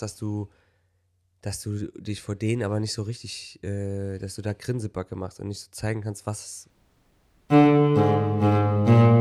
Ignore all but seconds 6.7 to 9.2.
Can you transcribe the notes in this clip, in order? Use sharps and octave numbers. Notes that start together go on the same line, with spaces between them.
D3
G#2
G#2
A#2